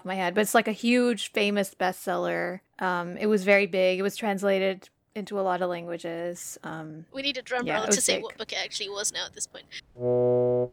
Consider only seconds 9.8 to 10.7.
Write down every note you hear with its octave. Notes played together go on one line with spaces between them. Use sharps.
B2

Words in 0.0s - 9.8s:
of my head. But it's like a huge, famous bestseller. Um, it was very big. It was translated into a lot of languages. Um, We need a drum Yeah, roll to say big. what book it actually was now at this point.